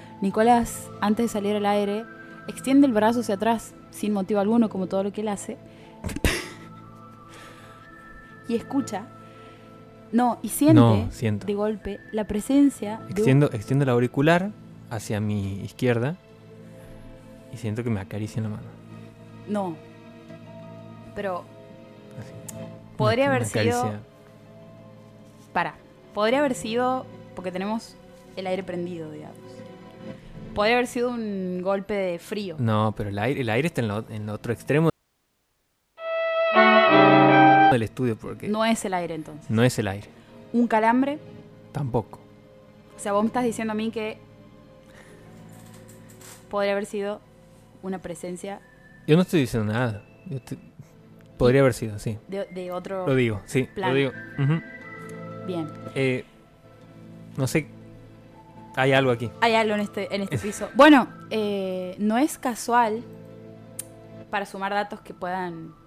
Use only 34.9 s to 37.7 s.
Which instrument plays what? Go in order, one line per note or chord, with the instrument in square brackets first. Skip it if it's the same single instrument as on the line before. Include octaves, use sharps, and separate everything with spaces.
[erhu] E5
[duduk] A3 [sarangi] F#4
[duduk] C#3 [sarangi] G3 [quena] D#4
[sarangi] G5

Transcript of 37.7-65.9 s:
del estudio porque no, No es el aire entonces. es el aire. Un calambre. Tampoco. O sea, vos me estás diciendo a mí que podría haber sido una presencia Yo no estoy diciendo nada. Yo estoy- Podría haber sido, sí. de, de otro... Lo digo, sí. Plan. Lo digo. Bien. Eh, no sé. Hay algo aquí. Hay algo en este, en este piso. Bueno, eh, no es casual para sumar datos que puedan